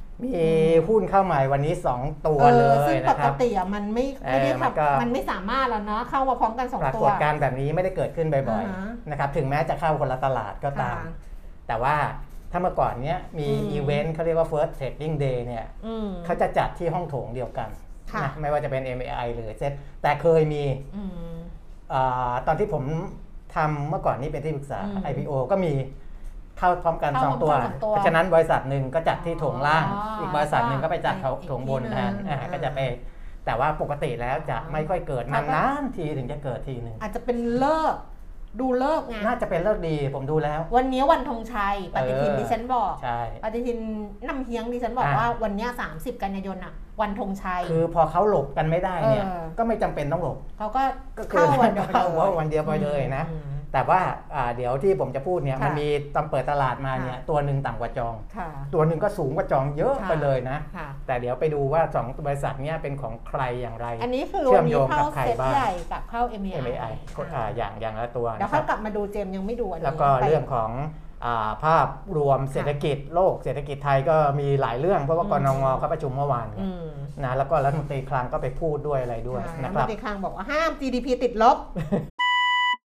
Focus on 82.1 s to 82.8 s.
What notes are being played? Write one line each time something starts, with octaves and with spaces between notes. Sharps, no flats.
B5